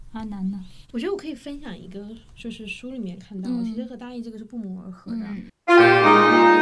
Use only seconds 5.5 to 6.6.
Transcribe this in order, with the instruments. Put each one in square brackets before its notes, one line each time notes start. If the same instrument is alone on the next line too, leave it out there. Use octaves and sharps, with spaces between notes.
[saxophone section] F4
A#2 G4
G#3 D#4
A#2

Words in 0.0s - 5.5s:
阿南呢？我觉得我可以分享一个，就是书里面看到，其实和大意这个是不谋而合的。